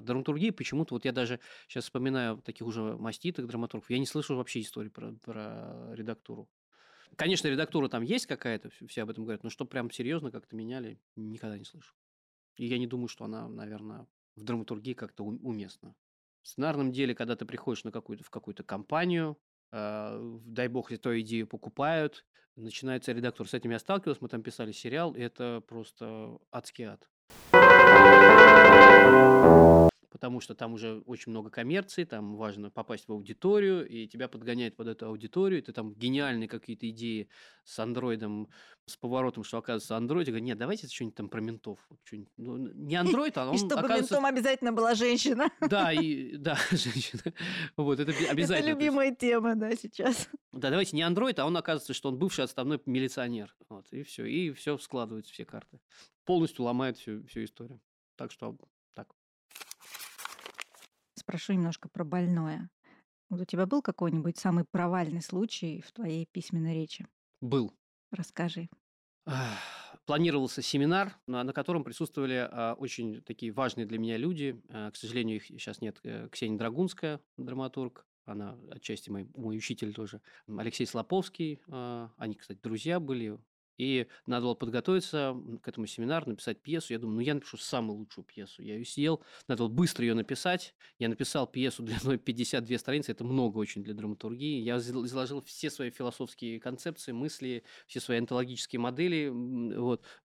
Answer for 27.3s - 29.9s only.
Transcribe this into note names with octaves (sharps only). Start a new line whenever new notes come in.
F#3 B4
C5
B4
C5
B4
G2 C5
B4
C5
B4
A3 C5
B4
C5
B4
C5
G2 B4
C5
B4
C3
E2